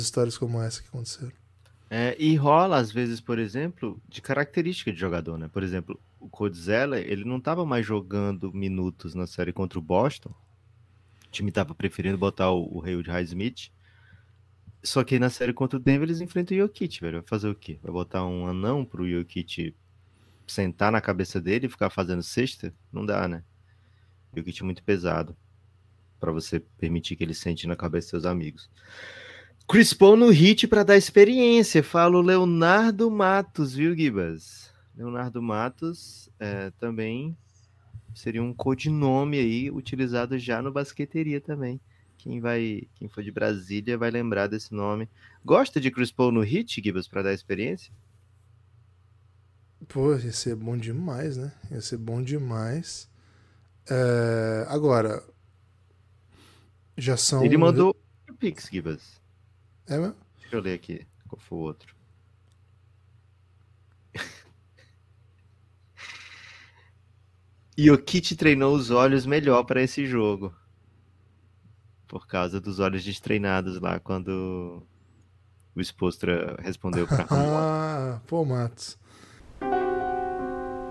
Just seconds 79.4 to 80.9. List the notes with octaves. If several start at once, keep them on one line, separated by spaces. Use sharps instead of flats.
C4 G4
F#4
G4
F#4
C4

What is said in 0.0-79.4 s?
histórias como essa que aconteceram. É, e rola, às vezes, por exemplo, de característica de jogador, né? Por exemplo, o Codzella, ele não estava mais jogando minutos na série contra o Boston. O time estava preferindo botar o, o Hayward Highsmith. Só que na série contra o Denver eles enfrentam o Jokic, velho. Vai fazer o quê? Vai botar um anão pro Jokic sentar na cabeça dele e ficar fazendo cesta? Não dá, né? Jokic é muito pesado para você permitir que ele sente na cabeça dos seus amigos. Chris Paul no hit para dar experiência. Falo Leonardo Matos, viu, Gibas? Leonardo Matos é, também seria um codinome aí utilizado já no basqueteria também. Quem vai, quem for de Brasília vai lembrar desse nome. Gosta de Chris Paul no hit, Gibas, para dar experiência? Pô, ia ser bom demais, né? Ia ser bom demais. É... Agora, já são. Ele mandou o Pix, Gibas. É mesmo? Deixa eu ler aqui qual foi o outro. E o Kit treinou os olhos melhor para esse jogo. Por causa dos olhos destreinados lá quando o Spostra respondeu para Ah, pô, Matos.